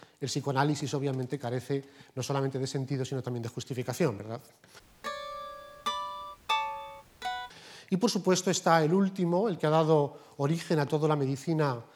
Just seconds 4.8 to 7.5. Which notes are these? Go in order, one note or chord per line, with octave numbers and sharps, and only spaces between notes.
C#5 D5
D5 B5 D6
C#5 A5 D6 D#6
B4 F#5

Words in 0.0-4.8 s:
el psicoanálisis obviamente carece no solamente de sentido, sino también de justificación, ¿verdad?